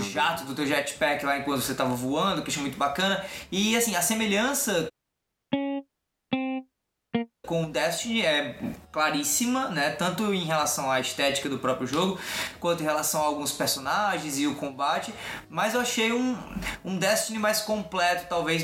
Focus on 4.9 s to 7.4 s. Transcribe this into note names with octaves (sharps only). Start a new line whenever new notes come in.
C#4
C4
A#3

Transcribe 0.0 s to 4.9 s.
jato, do teu jetpack lá enquanto você tava voando, que achei muito bacana. E assim, a semelhança